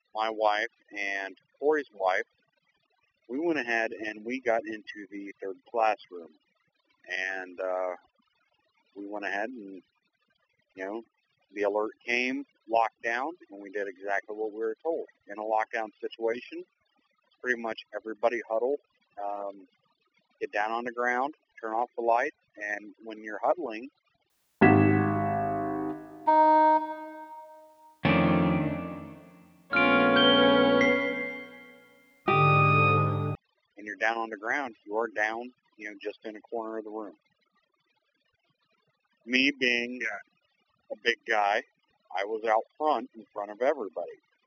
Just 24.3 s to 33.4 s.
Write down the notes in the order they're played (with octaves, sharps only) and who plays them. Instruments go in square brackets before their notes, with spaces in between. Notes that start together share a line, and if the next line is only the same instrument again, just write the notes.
[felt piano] G#1 G4 F#5 G#6 B6 E7
[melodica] D#4
[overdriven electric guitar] F2 [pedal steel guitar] D#3 [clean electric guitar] A3 D4 [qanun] C#4
[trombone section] A#1 A3 B3 [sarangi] C#4 [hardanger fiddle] F4 [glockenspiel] F6 D7
[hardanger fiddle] B4 [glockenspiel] G6 G7
[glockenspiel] B6 C7
[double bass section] G#2 D3 [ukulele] G4 [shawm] D#6